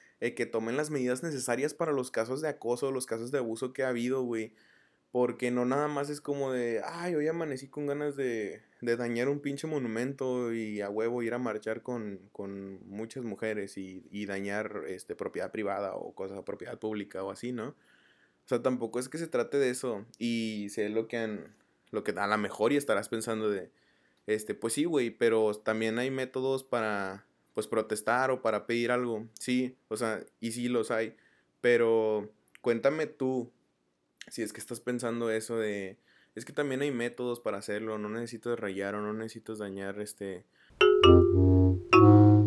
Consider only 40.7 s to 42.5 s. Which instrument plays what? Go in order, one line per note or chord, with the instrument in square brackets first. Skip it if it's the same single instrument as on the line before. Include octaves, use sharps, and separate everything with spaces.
[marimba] F#4 G#4
[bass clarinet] F2 [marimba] F4 G4
[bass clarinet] F#2
[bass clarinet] G#2 [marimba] E4 F#4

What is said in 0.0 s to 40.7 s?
eh, que tomen las medidas necesarias para los casos de acoso, los casos de abuso que ha habido, güey. Porque no nada más es como de, ay, hoy amanecí con ganas de, de dañar un pinche monumento y a huevo ir a marchar con, con muchas mujeres y, y, dañar este, propiedad privada o cosas propiedad pública o así, ¿no? O sea, tampoco es que se trate de eso. Y sé lo que han, lo que a lo mejor y estarás pensando de, este, pues sí, güey, pero también hay métodos para, pues, protestar o para pedir algo. Sí, o sea, y sí los hay. Pero cuéntame tú, si es que estás pensando eso de, es que también hay métodos para hacerlo, no necesitas rayar o no necesitas dañar este,